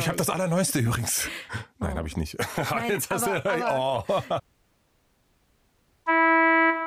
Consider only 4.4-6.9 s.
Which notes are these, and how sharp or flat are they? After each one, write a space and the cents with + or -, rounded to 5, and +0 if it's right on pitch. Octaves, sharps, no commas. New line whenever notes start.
E4 -15